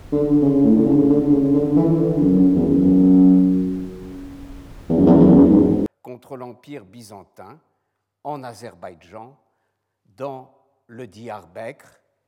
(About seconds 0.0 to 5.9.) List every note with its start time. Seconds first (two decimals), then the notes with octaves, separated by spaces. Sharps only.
0.12 D3
0.42 C#3
0.64 A2
0.76 D3
0.87 C#3
1.09 D3
1.31 C#3
1.54 D3
1.76 E3
1.99 D3
2.21 F#2
2.55 E2
2.66 F#2
4.90 E2
4.98 F#2
5.06 E2
5.20 F#2
5.27 E2
5.35 F#2
5.49 G#2